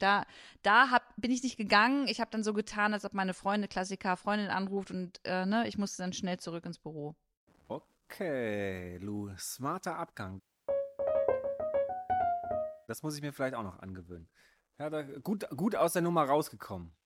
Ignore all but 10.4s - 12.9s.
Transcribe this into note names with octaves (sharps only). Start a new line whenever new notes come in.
C#5
C#5
D#5
C#5
C5
C#5
D#5
C#5
F#5
F#5
F5
F5
D#5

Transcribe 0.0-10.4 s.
Da, da hab, bin ich nicht gegangen. Ich habe dann so getan, als ob meine Freunde, Klassiker, Freundin anruft und äh, ne, ich musste dann schnell zurück ins Büro. Okay, Lou, smarter Abgang.